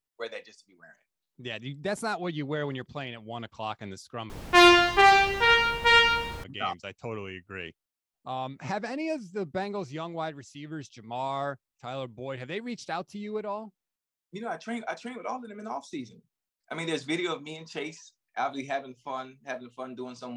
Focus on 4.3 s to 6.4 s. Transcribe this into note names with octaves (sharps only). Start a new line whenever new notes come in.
F4
G4
A#4
A#4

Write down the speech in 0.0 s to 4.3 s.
Wear that just to be wearing it. Yeah, that's not what you wear when you're playing at one o'clock in the scrum